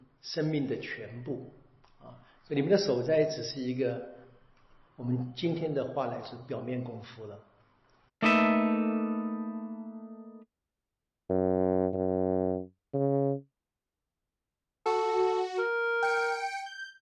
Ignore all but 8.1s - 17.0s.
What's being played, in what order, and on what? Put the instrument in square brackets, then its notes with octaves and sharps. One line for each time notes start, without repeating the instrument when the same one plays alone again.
[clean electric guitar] A3 A#3 D#4 A4 B4 E5
[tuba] F#2
F#2
C#3
[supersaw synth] F#4 [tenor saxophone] A4
[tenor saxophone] A#4
[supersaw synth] G5 C#7 D7
G6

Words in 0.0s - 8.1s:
生命的全部啊，所以你们的守斋只是一个我们今天的话来说表面功夫了。